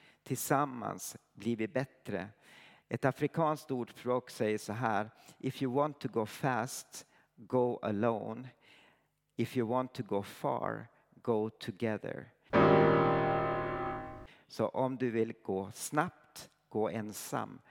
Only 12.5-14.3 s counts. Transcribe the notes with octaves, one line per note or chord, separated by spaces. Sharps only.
G#1 A#2 G3 C#4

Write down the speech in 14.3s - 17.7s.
Så om du vill gå snabbt, gå ensam.